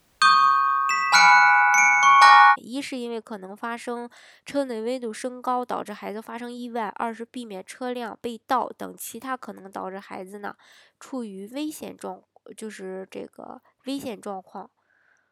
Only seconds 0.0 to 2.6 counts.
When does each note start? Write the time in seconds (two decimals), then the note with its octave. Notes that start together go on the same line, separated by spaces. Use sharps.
0.22 C#6 D#6 G6 D#7
0.89 B6 E7
1.12 G#5 B5 F6 F#6 C#7 D7
1.74 C#7 D7
2.03 C#6
2.21 G#5 A#5 D6 F6 F#6 A#6